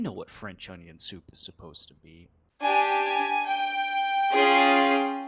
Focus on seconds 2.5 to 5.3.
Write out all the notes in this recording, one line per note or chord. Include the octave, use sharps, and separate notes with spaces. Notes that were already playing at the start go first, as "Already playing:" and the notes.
D4 G4 G#5
G#5
G5
C#4 F4 G#4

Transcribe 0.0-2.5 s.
know what French onion soup is supposed to be.